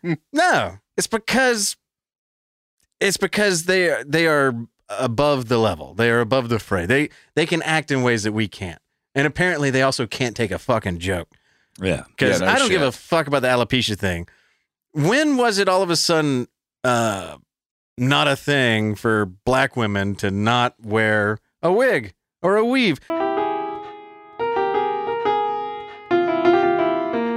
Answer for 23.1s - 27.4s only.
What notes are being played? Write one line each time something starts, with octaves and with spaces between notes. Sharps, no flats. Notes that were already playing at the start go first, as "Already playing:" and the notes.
Already playing: E4
G4
G#4
A#4
G4
G#4
A#4
G#4
F4
E4
F4
G4
F4
E4
A#3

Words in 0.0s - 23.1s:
no, it's because it's because they are they are above the level. They are above the fray. They they can act in ways that we can't. And apparently they also can't take a fucking joke. Yeah. Because Yeah, no I don't give a fuck about the alopecia thing. When was it all of a sudden uh not a thing for black women to not wear a wig or a weave?